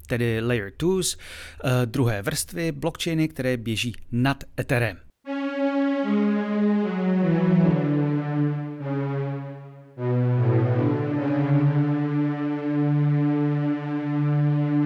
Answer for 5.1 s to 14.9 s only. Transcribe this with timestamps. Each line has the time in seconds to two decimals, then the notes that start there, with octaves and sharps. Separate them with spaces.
5.24 C#4
5.64 C#4
6.02 G#3
6.81 F#3
7.21 E3
7.61 D3
7.99 D3
8.78 C#3
9.96 B2
10.35 A2
10.74 D3
11.15 C#3
11.53 D3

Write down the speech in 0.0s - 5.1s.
tedy Layer 2, eh, druhé vrstvy blockchainy, které běží nad Etherem.